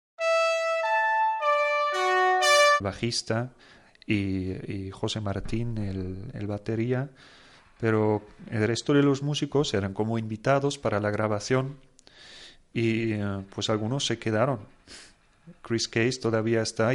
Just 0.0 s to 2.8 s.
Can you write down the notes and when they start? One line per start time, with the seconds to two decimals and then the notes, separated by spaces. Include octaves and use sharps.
0.19 E5
0.83 A5
1.41 D5
1.93 F#4
2.41 D5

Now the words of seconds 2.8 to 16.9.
bajista, y, y, José Martín, el, el batería pero el resto de los músicos eran como invitados para la grabación y eh, pues algunos se quedaron. Chris Case todavía está